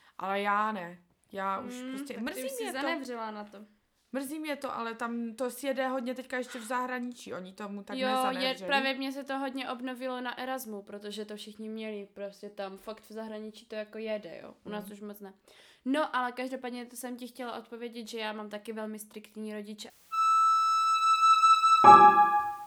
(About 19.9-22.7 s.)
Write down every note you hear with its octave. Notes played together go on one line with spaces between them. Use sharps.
E6
G#5 D6